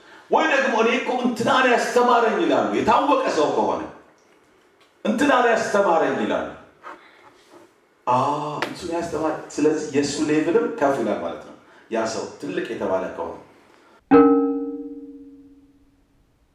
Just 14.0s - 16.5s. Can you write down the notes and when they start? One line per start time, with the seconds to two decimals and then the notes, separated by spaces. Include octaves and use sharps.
14.11 C#4 D4 A#4